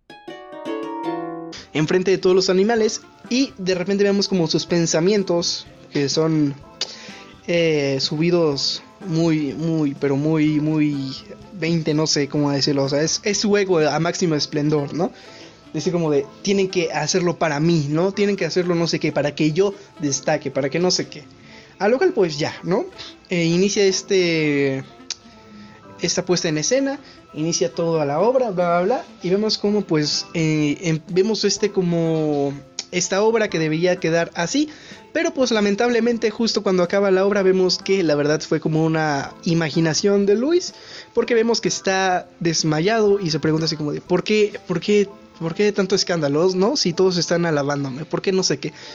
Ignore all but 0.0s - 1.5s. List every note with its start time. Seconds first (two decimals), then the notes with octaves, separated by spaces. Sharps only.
0.10 G#5
0.28 F#4 D5
0.52 D#4
0.65 D4 E4 A4 C#5
0.83 A#4
1.03 E3 F4 F#4 A5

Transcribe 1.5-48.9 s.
en frente de todos los animales y de repente vemos como sus pensamientos que son eh, subidos muy, muy, pero muy, muy 20, no sé cómo decirlo. O sea, es, es su ego a máximo esplendor, ¿no? Decir como de, tienen que hacerlo para mí, ¿no? Tienen que hacerlo no sé qué, para que yo destaque, para que no sé qué. A lo cual pues ya, ¿no? Eh, inicia este, esta puesta en escena, inicia toda la obra, bla, bla, bla, y vemos como pues, eh, vemos este como, esta obra que debería quedar así, pero pues lamentablemente justo cuando acaba la obra vemos que la verdad fue como una imaginación de Luis, porque vemos que está desmayado y se pregunta así como de, ¿por qué, por qué ¿Por qué tanto escándalo, no? Si todos están alabándome, ¿por qué no sé qué?